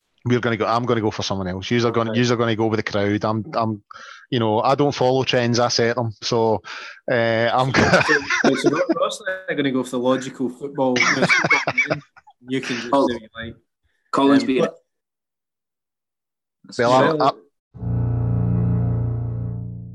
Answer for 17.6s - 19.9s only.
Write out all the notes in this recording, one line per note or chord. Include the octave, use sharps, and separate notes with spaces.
A#1 F2